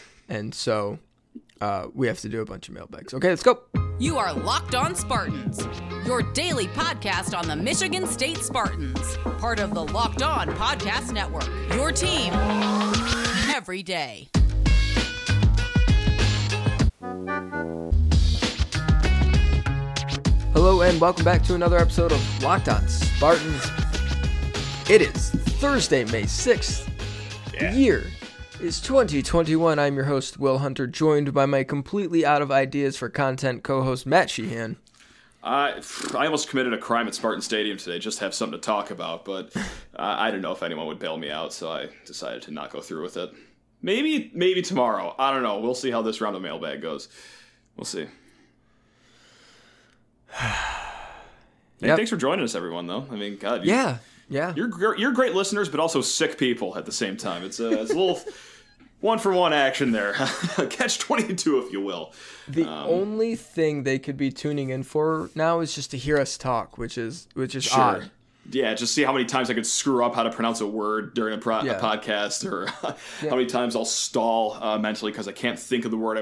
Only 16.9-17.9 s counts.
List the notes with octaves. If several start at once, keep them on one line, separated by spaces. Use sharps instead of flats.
F#2 B3
D4 G4 D5 G5
E2 D4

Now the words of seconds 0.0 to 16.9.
and so uh, we have to do a bunch of mailbags. Okay, let's go. You are Locked On Spartans, your daily podcast on the Michigan State Spartans, part of the Locked On Podcast Network. Your team every day.